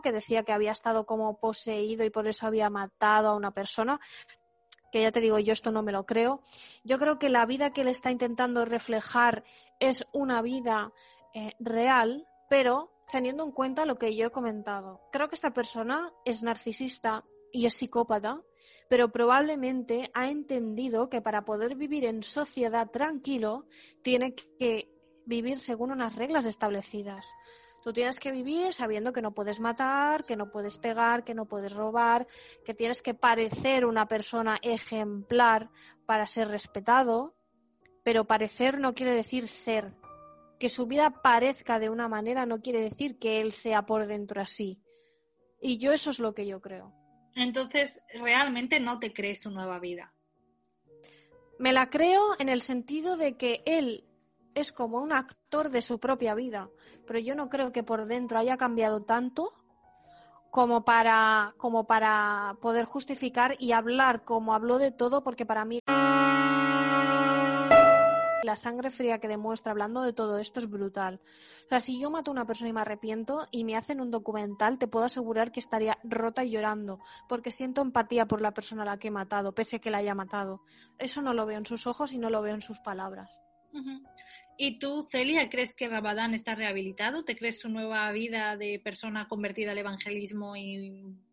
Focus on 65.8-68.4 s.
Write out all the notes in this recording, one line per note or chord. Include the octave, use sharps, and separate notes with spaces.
D3 C#4
E5